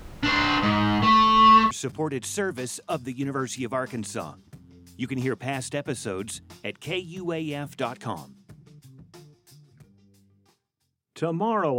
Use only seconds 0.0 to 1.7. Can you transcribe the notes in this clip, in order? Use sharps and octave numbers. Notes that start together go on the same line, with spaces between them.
D4 C5
G#2
A3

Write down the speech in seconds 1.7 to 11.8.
supported service of the University of Arkansas. You can hear past episodes at kuaf.com. Tomorrow